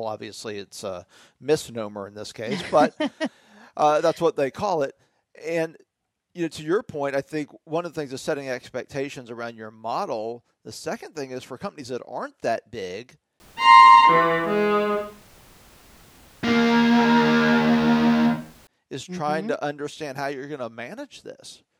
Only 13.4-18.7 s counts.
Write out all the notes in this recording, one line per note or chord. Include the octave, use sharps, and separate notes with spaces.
A#5 C6
E3
G#3
D#2 A#3